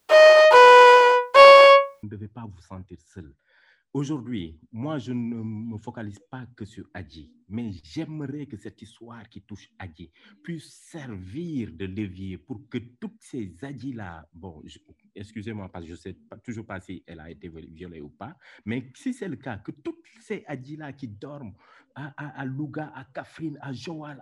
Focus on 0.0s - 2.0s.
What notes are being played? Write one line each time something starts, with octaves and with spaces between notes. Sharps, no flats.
D#5
B4
C#5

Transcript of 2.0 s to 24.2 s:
ne devez pas vous sentir seul. Aujourd'hui, moi, je ne me focalise pas que sur Adji, mais j'aimerais que cette histoire qui touche Adji puisse servir de levier pour que toutes ces Adji-là, bon, excusez-moi parce que je ne sais toujours pas si elle a été violée ou pas, mais si c'est le cas, que toutes ces Adji-là qui dorment à, à, à, Louga, à Kafrine, à Joal,